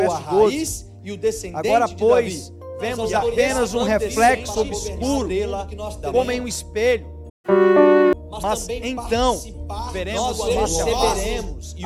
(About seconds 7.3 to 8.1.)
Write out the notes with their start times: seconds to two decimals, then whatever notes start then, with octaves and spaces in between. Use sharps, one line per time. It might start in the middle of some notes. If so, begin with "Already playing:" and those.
7.48 G3 F#4
7.76 D4